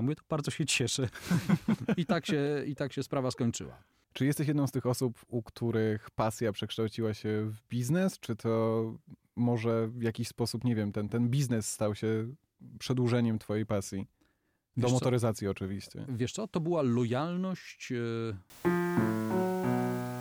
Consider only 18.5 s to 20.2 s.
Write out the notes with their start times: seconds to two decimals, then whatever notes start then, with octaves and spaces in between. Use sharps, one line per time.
18.65 F3
18.97 A2
19.30 F#3
19.63 B2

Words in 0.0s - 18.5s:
Mówię, to bardzo się cieszę. I, tak się, I tak się sprawa skończyła. Czy jesteś jedną z tych osób, u których pasja przekształciła się w biznes, czy to może w jakiś sposób, nie wiem, ten, ten biznes stał się przedłużeniem twojej pasji? Do Wiesz co? motoryzacji oczywiście. Wiesz co, to była lojalność, e,